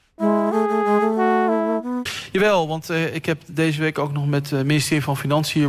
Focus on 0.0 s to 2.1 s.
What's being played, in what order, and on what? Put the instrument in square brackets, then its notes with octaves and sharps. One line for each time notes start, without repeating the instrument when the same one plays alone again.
[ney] G#3 [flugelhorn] E4
[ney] A3 [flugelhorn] G#4
[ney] A3
G#3
A3
[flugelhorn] F#4
E4
[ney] B3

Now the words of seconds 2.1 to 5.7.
Jawel, want uh, ik heb deze week ook nog met het ministerie van Financiën hier